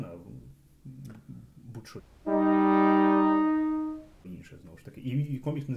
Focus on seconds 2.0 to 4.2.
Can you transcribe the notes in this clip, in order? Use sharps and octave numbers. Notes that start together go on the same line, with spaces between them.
G3 D#4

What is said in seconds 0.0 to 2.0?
а будь-що